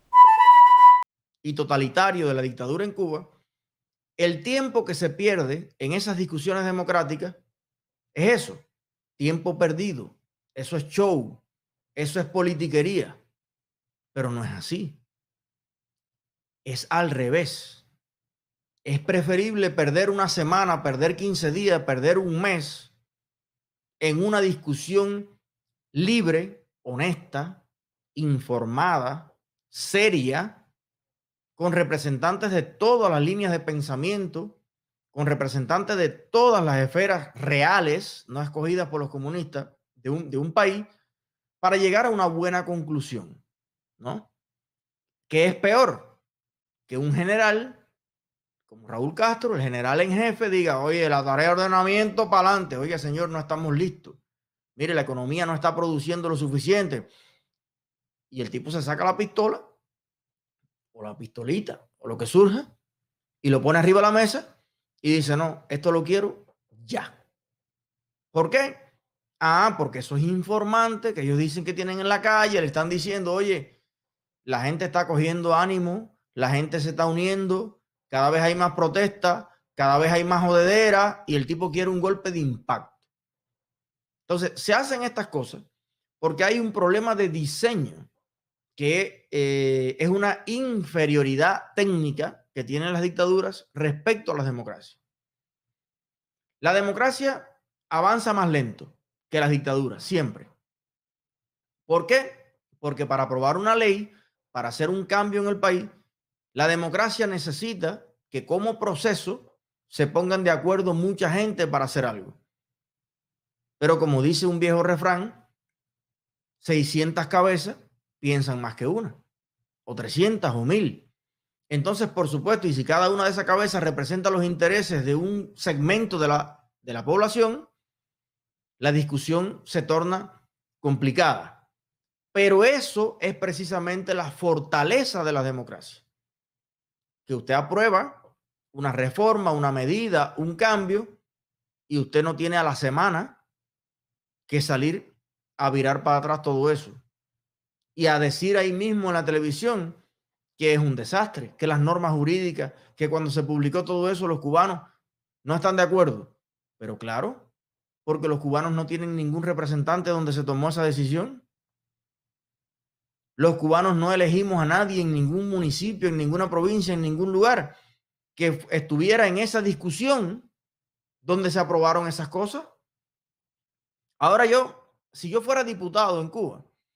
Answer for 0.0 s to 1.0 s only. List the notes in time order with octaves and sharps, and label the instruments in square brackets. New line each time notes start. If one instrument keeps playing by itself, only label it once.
[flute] B5
A5
B5
B5
B5
B5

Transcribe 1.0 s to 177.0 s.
y totalitario de la dictadura en Cuba, el tiempo que se pierde en esas discusiones democráticas es eso, tiempo perdido. Eso es show, eso es politiquería, pero no es así es al revés. Es preferible perder una semana, perder 15 días, perder un mes en una discusión libre, honesta, informada, seria, con representantes de todas las líneas de pensamiento, con representantes de todas las esferas reales, no escogidas por los comunistas, de un, de un país, para llegar a una buena conclusión, ¿no? ¿Qué es peor? que un general como Raúl Castro, el general en jefe, diga, oye, la tarea de ordenamiento para adelante, oye, señor, no estamos listos. Mire, la economía no está produciendo lo suficiente. Y el tipo se saca la pistola o la pistolita o lo que surja y lo pone arriba de la mesa y dice, no, esto lo quiero ya. ¿Por qué? Ah, porque eso es informante que ellos dicen que tienen en la calle, le están diciendo, oye, la gente está cogiendo ánimo la gente se está uniendo, cada vez hay más protestas, cada vez hay más jodedera y el tipo quiere un golpe de impacto. Entonces, se hacen estas cosas porque hay un problema de diseño que eh, es una inferioridad técnica que tienen las dictaduras respecto a las democracias. La democracia avanza más lento que las dictaduras, siempre. ¿Por qué? Porque para aprobar una ley, para hacer un cambio en el país, la democracia necesita que como proceso se pongan de acuerdo mucha gente para hacer algo. Pero como dice un viejo refrán, 600 cabezas piensan más que una, o 300 o 1000. Entonces, por supuesto, y si cada una de esas cabezas representa los intereses de un segmento de la, de la población, la discusión se torna complicada. Pero eso es precisamente la fortaleza de la democracia que usted aprueba una reforma, una medida, un cambio, y usted no tiene a la semana que salir a virar para atrás todo eso y a decir ahí mismo en la televisión que es un desastre, que las normas jurídicas, que cuando se publicó todo eso los cubanos no están de acuerdo. Pero claro, porque los cubanos no tienen ningún representante donde se tomó esa decisión. Los cubanos no elegimos a nadie en ningún municipio, en ninguna provincia, en ningún lugar que estuviera en esa discusión donde se aprobaron esas cosas. Ahora yo, si yo fuera diputado en Cuba,